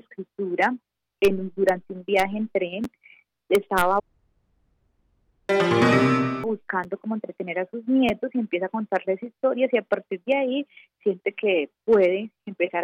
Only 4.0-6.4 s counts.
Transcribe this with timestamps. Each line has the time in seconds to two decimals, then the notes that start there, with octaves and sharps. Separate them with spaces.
5.49 G3
5.60 F3
5.71 A#2
5.82 B2
5.92 C3